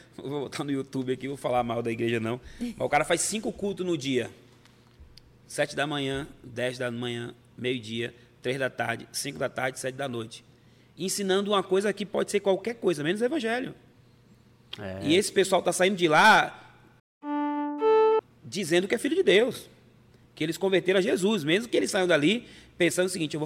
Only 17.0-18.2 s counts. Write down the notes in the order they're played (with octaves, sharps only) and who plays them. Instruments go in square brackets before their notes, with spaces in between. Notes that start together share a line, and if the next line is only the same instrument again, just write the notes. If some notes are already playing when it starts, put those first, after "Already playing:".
[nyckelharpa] D4
A4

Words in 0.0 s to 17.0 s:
Vou botar no YouTube aqui, vou falar mal da igreja não. Mas o cara faz cinco cultos no dia. Sete da manhã, dez da manhã, meio-dia, três da tarde, cinco da tarde, sete da noite. Ensinando uma coisa que pode ser qualquer coisa, menos evangelho. É. E esse pessoal está saindo de lá